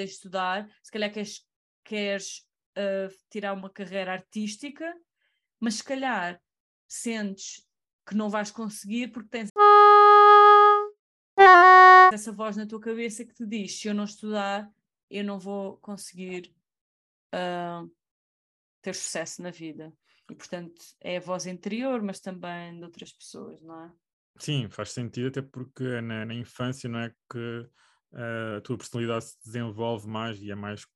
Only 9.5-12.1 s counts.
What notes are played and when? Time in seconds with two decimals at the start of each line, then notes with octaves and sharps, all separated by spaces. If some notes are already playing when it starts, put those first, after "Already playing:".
9.58 G#4
11.39 G4
11.46 F#4
11.54 F4
11.62 F#4